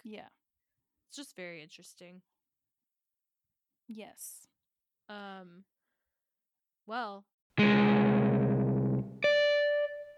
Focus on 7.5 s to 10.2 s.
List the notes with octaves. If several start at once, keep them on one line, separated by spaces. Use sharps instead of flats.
C2 G#3
D5